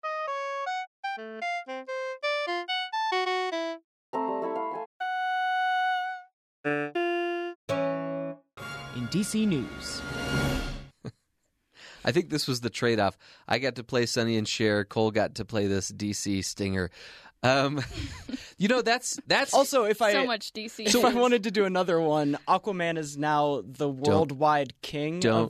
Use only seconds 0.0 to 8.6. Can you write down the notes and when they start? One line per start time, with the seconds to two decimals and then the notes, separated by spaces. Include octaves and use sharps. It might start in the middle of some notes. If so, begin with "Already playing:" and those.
0.04 D#5
0.27 C#5
0.67 F#5
1.04 G5
1.18 A3
1.42 F5
1.68 C4
1.88 C5
2.24 D5
2.47 F4
2.69 F#5
2.93 A5
3.12 F#4
3.26 F#4
3.52 E4
4.13 A3 C4 A#5
4.28 G3
4.42 A3 E4 B5 C#6
4.55 F5
4.71 A3 G#5 C6
5.01 F#5
6.65 D3
6.96 F4
7.69 E3 C#4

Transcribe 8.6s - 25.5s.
in DC News. I think this was the trade off. I got to play Sonny and Cher. Cole got to play this DC Stinger. Um, you know, that's that's Also, if I so much DC. So if I wanted to do another one, Aquaman is now the worldwide king don't-